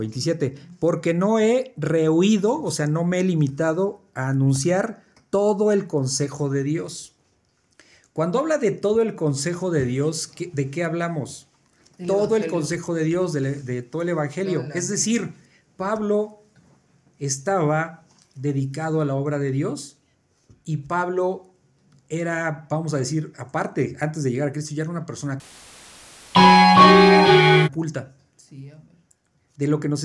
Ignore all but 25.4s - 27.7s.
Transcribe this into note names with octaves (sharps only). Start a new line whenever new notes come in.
F#3 G#5 B5
F#3 D#4 G4 G#5 C#6
D#3 F#4 G#4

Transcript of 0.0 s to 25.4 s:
27, porque no he rehuido, o sea, no me he limitado a anunciar todo el consejo de Dios. Cuando habla de todo el consejo de Dios, ¿de qué hablamos? todo el consejo de Dios, de, todo el Evangelio. es decir, Pablo estaba dedicado a la obra de Dios y Pablo era, vamos a decir, aparte, antes de llegar a Cristo, ya era una persona